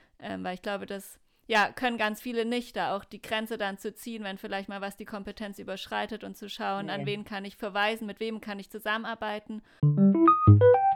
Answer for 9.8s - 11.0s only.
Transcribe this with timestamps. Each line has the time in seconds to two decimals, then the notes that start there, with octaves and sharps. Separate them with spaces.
9.83 D3
9.98 G3
10.15 E4
10.28 D#6
10.48 G#2
10.61 B4
10.74 G5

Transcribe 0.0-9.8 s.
Ähm, weil ich glaube, das ja, können ganz viele nicht, da auch die Grenze dann zu ziehen, wenn vielleicht mal was die Kompetenz überschreitet und zu schauen, nee. an wen kann ich verweisen, mit wem kann ich zusammenarbeiten